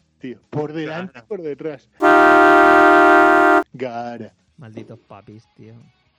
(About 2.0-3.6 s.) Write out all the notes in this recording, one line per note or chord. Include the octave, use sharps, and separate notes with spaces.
D#4 F4 G4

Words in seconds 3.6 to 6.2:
Gara. Malditos papis, tío.